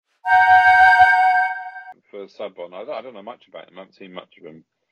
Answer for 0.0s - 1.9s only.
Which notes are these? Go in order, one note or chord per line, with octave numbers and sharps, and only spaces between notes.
F#5 A#5 G6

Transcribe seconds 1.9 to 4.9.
for sub on. I I don't know much about him. I haven't seen much of him.